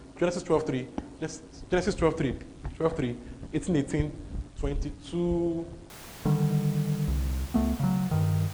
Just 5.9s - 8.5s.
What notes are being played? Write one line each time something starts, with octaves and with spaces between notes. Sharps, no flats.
D3 D#3 G3
C2
C#2 A3 B3
C#3 F#3
G2 D#3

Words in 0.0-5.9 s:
Genesis 12 3, Genesis, Genesis 12 3, 12 3, 18 18, 22,